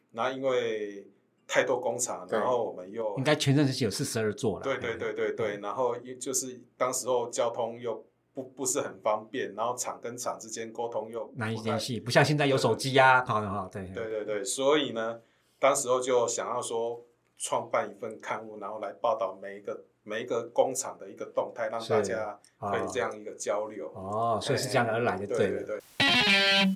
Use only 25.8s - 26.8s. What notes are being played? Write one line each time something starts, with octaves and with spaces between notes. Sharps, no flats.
C#4
F4
B3
G#4
G3